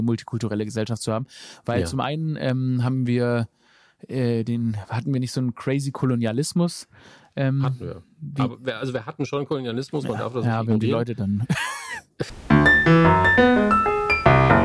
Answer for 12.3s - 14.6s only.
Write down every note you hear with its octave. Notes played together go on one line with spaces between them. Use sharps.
D2
A6
E3
F#2
A6
B3
G#3
E6
G#4
D7
C2
F#1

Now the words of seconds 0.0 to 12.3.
multikulturelle Gesellschaft zu haben, weil ja. zum einen ähm, haben wir äh, den hatten wir nicht so einen crazy Kolonialismus. Ähm, hatten wir. aber wir, also wir hatten schon Kolonialismus, man ja, darf das ja, nicht Ja, die Leute dann